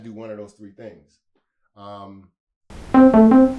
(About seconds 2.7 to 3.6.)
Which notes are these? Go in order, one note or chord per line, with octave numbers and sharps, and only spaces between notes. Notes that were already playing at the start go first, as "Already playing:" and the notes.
C4
A3
C4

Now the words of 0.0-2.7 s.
to do one of those three things. Um,